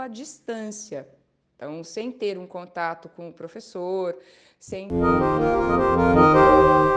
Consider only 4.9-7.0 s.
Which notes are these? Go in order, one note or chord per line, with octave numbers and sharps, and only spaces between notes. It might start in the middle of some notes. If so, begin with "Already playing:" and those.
Already playing: F2
A#4 D#5
D#3
G4 C5
A#3
F4 A#4
G4
F2 F4 A#4
D#5
G4 C5
F2
F4 A#4
D#3
A#4 D#5
D#2 G4 C5
D#3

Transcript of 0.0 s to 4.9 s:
à distância. Então, sem ter um contato com o professor, sem